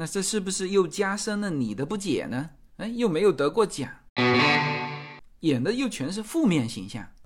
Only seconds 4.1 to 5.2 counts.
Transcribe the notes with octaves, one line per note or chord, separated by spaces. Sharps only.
B2
B2
D3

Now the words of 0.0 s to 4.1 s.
那这是不是又加深了你的不解呢？哎，又没有得过奖，